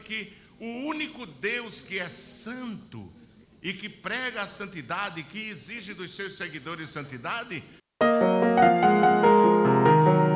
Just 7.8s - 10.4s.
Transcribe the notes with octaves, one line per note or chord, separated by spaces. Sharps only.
A#3 D#5
F#3
A#3
F#5
F3 F5
G#3 F#5
G#3 F#5
G#3 A#4
F3
C3
D#3 A#4
F#3